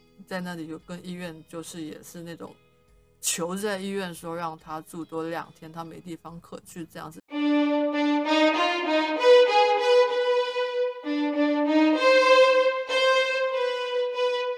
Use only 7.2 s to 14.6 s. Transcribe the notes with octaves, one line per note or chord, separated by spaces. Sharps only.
D4
D4
D#4
F4
D#4
B4
G#4
B4
B4
D4
D4
D#4
C5
C5
B4
B4